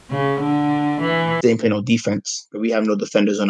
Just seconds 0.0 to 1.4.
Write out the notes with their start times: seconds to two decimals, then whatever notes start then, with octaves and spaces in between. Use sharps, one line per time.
0.10 C#3
0.41 D3
1.01 E3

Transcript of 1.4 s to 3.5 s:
didn't play no defense, but we have no defenders on